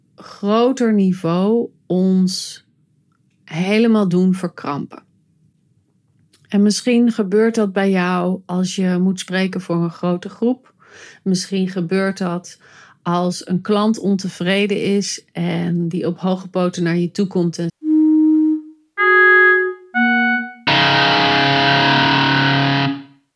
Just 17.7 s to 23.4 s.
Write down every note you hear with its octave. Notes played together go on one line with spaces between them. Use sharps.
D#4
F#4 G#4
A#3 F#5
C#3 D#4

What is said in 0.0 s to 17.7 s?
groter niveau ons helemaal doen verkrampen. En misschien gebeurt dat bij jou als je moet spreken voor een grote groep. Misschien gebeurt dat als een klant ontevreden is en die op hoge poten naar je toe komt en